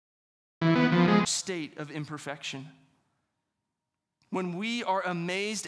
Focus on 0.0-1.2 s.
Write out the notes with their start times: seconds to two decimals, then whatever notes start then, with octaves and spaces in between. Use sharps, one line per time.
0.61 E3
0.75 B3
0.92 F3
1.08 G#3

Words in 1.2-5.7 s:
state of imperfection. when we are amazed